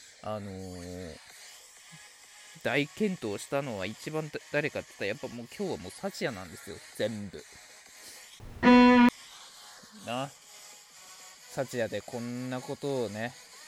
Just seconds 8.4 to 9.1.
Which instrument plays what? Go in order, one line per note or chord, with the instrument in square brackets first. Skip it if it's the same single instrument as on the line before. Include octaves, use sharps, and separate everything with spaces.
[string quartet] B3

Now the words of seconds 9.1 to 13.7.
な。サチヤでこんなことをね、